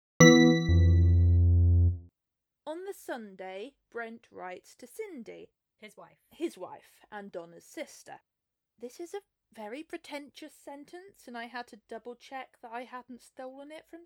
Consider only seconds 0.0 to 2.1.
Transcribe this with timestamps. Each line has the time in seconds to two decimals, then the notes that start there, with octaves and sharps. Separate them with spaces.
0.20 E3 B3 B6
0.69 F2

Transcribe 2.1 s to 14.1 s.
On the Sunday, Brent writes to Cindy, His wife. his wife, and Donna's sister. This is a very pretentious sentence, and I had to double check that I hadn't stolen it from